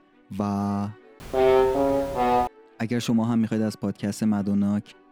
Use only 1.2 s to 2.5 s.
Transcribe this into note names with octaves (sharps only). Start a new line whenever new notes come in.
C3
C#3
B2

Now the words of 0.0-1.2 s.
و